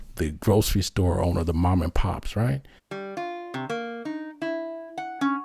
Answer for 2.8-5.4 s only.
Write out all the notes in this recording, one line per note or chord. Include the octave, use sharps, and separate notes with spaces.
G3
F4
C3
A#3
D#4
E4
F#5
C#4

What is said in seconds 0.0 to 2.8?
the grocery store owner, the mom and pops, right?